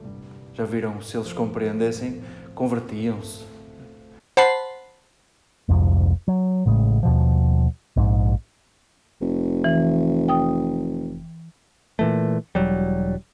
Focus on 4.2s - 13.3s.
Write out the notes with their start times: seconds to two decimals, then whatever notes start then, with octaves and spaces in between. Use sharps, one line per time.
4.37 C5 F#5 A5 B5 C7
5.68 F1 C2 F2 G#2
6.28 F#3
6.66 A1 A2 C#3 G#3
7.03 D#2 B2 F3
7.96 A#1 G#2
9.21 F1
9.64 E3
10.28 G5 D#6
11.99 A#2 E3 A3
12.55 E1 F#3 G3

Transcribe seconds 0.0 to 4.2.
Já viram? Se eles compreendessem, convertiam-se.